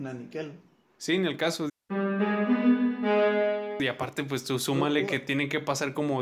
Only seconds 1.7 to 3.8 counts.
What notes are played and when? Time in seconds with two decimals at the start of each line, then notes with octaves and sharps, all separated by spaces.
1.90 G3
2.20 G#3
2.47 B3
3.04 G#3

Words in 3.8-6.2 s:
Y aparte, pues tú súmale que tienen que pasar como